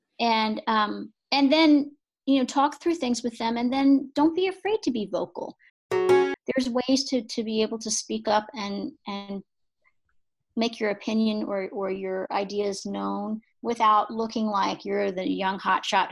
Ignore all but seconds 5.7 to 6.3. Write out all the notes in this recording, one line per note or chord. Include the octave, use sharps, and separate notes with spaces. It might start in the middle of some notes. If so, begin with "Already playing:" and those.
F#3 G#4
C#4 F#4